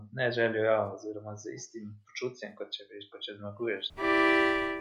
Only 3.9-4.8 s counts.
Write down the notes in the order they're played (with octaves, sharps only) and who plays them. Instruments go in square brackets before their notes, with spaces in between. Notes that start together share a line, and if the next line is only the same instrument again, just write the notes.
[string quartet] E4 G4 D5 D6